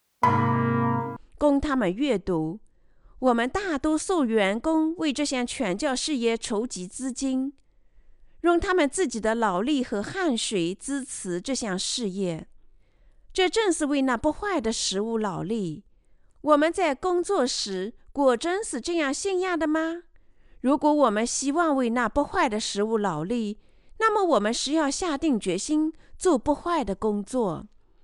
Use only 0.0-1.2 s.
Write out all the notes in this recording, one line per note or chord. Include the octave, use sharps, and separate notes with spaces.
G#2 C3 A#3 B5